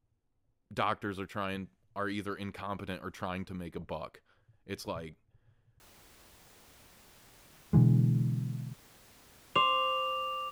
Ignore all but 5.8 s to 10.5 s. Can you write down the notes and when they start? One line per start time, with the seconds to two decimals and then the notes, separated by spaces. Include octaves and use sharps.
7.73 B2 D3 E3 G#3
9.56 C5 D6 F7